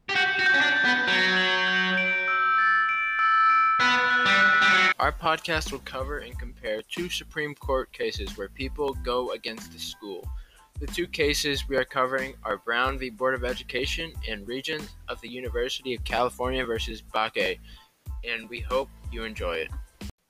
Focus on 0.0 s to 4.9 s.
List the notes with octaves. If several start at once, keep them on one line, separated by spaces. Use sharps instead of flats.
G4
F#4 G6
F#4
G6
C#4
D4
G6
B3
F#3 G6
F#7
G6
D7
E6
A6
D7
E6
D7
B3 F#6
F#6
G3
F#6
G3
F#3 C#7